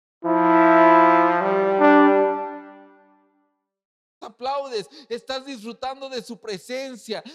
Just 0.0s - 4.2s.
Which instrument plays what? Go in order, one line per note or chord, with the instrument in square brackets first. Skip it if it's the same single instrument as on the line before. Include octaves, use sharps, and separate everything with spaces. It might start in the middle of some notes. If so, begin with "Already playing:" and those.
[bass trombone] F3 [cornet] E4
[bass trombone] G3
[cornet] D4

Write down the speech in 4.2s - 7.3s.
aplaudes estás disfrutando de su presencia.